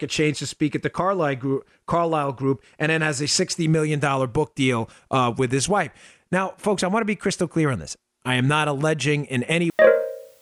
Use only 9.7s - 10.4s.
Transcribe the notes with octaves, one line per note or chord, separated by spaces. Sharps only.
A#4 C5 C#5 D#5